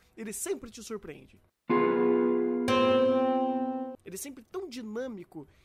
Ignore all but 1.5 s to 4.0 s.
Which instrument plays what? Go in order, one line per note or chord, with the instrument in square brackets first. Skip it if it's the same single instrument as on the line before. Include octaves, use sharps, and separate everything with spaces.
[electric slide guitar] B3 F4 G#4
[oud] C4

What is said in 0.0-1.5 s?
Ele sempre te surpreende.